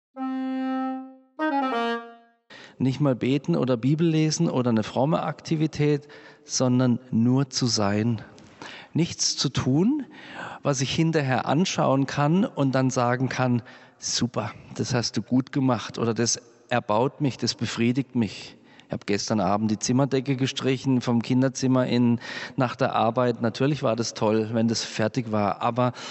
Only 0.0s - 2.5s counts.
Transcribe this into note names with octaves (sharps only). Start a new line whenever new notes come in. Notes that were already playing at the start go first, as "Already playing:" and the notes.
C4
D#4
C#4
C4
A#3